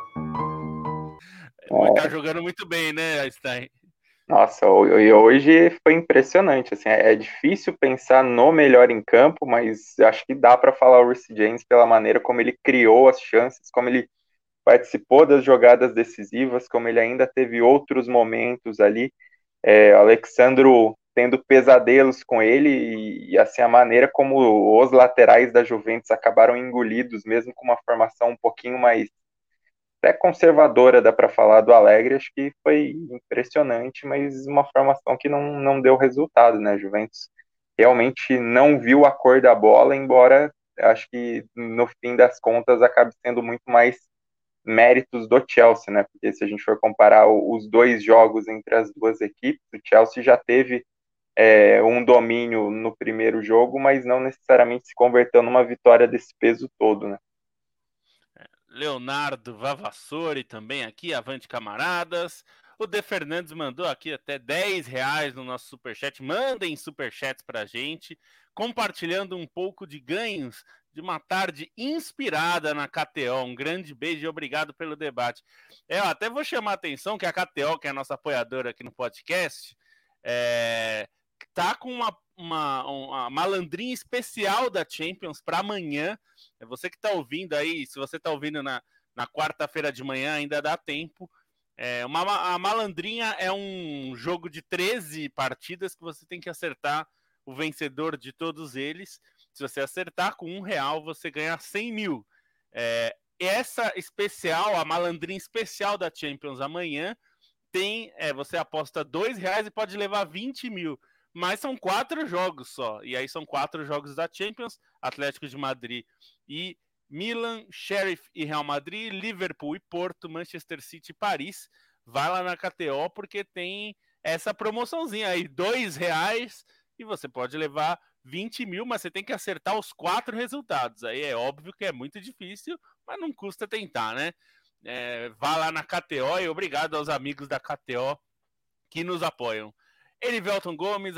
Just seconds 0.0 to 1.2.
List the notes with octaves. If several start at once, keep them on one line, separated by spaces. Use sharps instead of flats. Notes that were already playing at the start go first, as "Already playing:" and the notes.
Already playing: C#6
D#2
B5
D#3 C6
D#2
D#3 B5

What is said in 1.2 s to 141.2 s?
Ele tá jogando muito bem, né, Einstein? Nossa, e hoje foi impressionante. Assim, é difícil pensar no melhor em campo, mas acho que dá para falar o Reece James pela maneira como ele criou as chances, como ele participou das jogadas decisivas, como ele ainda teve outros momentos ali. É, Alexandro tendo pesadelos com ele e, e, assim a maneira como os laterais da Juventus acabaram engolidos, mesmo com uma formação um pouquinho mais até conservadora, dá para falar do Alegre, acho que foi impressionante, mas uma formação que não, não deu resultado, né? Juventus realmente não viu a cor da bola, embora acho que no fim das contas acabe sendo muito mais méritos do Chelsea, né? Porque se a gente for comparar os dois jogos entre as duas equipes, o Chelsea já teve é, um domínio no primeiro jogo, mas não necessariamente se converteu numa vitória desse peso todo, né? Leonardo Vavassori também aqui, avante camaradas. O De Fernandes mandou aqui até 10 reais no nosso superchat. Mandem superchats pra gente, compartilhando um pouco de ganhos de uma tarde inspirada na KTO. Um grande beijo e obrigado pelo debate. É, eu até vou chamar a atenção que a KTO, que é a nossa apoiadora aqui no podcast, é, tá com uma, uma, uma malandrinha especial da Champions para amanhã. É você que está ouvindo aí, se você está ouvindo na, na quarta-feira de manhã, ainda dá tempo. É, uma, a malandrinha é um jogo de 13 partidas que você tem que acertar o vencedor de todos eles. Se você acertar com um real, você ganha 100 mil. É, essa especial, a malandrinha especial da Champions amanhã, tem, é, você aposta dois reais e pode levar 20 mil. Mas são quatro jogos só. E aí são quatro jogos da Champions: Atlético de Madrid e Milan, Sheriff e Real Madrid, Liverpool e Porto, Manchester City e Paris. Vai lá na KTO porque tem essa promoçãozinha aí, dois reais e você pode levar 20 mil, mas você tem que acertar os quatro resultados. Aí é óbvio que é muito difícil, mas não custa tentar, né? É, vá lá na KTO e obrigado aos amigos da KTO que nos apoiam. Elivelton Gomes,